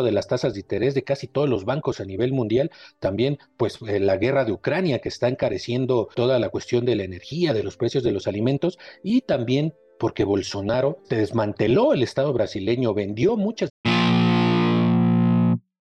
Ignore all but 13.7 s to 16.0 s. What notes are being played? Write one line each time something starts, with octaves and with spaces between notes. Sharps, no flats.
A#2 F3